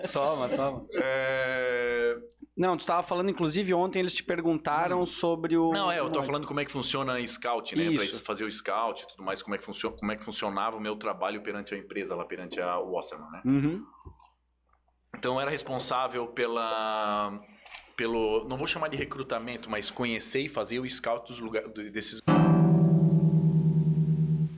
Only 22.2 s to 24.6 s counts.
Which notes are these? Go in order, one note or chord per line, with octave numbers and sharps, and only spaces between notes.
D#2 E3 F#3 D4 C5 F#5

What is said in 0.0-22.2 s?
Toma, toma. É... Não, tu tava falando, inclusive, ontem eles te perguntaram sobre o... Não, é, eu tô Como falando como é que funciona scout, né? Pra Isso. fazer o scout e tudo mais, como é, que funciona, como é que funcionava o meu trabalho perante a empresa lá, perante a Wasserman, né? Uhum. Então eu era responsável pela. Pelo, não vou chamar de recrutamento, mas conhecer e fazer o scout dos lugar, desses